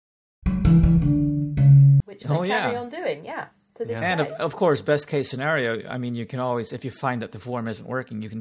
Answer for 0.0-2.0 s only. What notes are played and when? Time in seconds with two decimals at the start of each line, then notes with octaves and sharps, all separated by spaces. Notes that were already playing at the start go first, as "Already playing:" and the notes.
0.46 F#3
0.65 E3
0.83 E3
1.02 D3
1.57 C#3